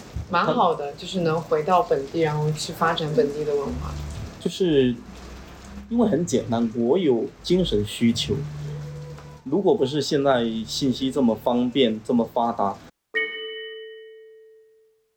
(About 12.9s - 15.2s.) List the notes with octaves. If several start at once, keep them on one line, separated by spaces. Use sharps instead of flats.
A4 A#6 C#7 F#7